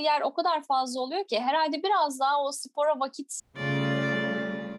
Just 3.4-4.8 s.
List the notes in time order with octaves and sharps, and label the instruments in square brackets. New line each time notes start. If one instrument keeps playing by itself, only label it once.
[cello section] C#3 G3 [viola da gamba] A3 [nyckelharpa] F4 D5